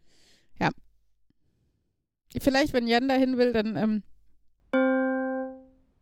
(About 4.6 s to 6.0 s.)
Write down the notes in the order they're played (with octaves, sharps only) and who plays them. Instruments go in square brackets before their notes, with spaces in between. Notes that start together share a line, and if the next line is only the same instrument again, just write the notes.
[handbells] C4 C5